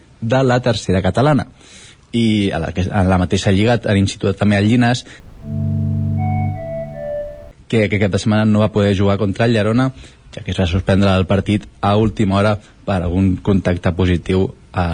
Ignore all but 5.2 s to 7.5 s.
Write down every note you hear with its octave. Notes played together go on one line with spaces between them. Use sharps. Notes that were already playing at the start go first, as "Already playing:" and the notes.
G2 D3 A3
F#5
E5
D5